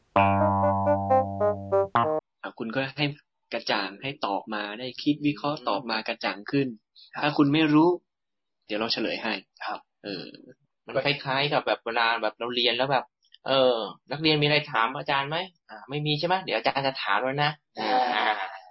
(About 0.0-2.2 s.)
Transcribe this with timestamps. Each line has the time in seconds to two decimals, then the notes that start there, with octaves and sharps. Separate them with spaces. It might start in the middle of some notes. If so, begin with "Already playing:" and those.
0.16 G2 D4
0.40 D#4
0.63 D4
0.86 D4
1.10 C4
1.40 G#3
1.72 G3
1.95 A#2
2.04 D#3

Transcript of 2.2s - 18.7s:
อะคุณก็ให้กระจ่างให้ตอบมาได้คิดวิเคราะห์ตอบมากระจ่างขึ้นถ้าคุณไม่รู้เดี๋ยวเราเฉลยให้ครับ เออมันคล้ายๆกับแบบเวลาแบบเราเรียนแล้วแบบเออนักเรียนมีอะไรถามอาจารย์ไหมอ่า ไม่มีใช่ไหมเดี๋ยวอาจารย์จะถามแล้วนะอ่า